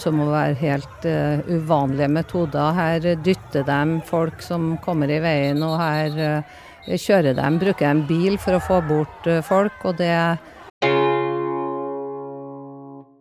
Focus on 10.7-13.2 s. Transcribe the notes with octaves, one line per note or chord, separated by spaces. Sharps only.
C#3 F4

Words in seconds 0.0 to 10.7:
som å være helt uh, uvanlige metoder. Her dytter de folk som kommer i veien, og her uh, kjører de, bruker en bil for å få bort uh, folk. Og det